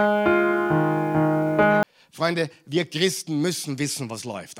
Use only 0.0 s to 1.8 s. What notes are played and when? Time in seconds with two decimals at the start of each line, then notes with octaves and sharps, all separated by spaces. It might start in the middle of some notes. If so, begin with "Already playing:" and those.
Already playing: G#3
0.26 F4
0.70 D#3
1.15 D#3
1.59 G#3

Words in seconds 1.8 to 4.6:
Freunde, wir Christen müssen wissen, was läuft.